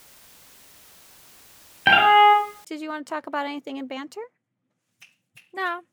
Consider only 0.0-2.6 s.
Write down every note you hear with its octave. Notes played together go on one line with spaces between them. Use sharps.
G5
F5
G#4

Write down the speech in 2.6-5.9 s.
did you want to talk about? Anything in banter? No,